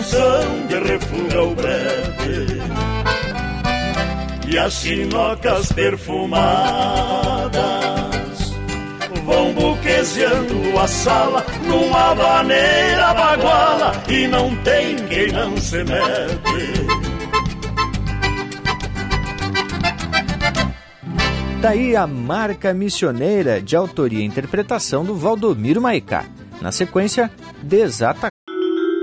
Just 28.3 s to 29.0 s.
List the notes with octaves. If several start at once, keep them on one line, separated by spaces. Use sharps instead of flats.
E4 F#4
E4 F#4
F4 G4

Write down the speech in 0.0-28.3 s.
são de refuga o breve E as sinocas perfumadas Vão buquezeando a sala numa maneira baguala E não tem quem não se mete Daí a marca missioneira de autoria e interpretação do Valdomiro Maicá. Na sequência, Desata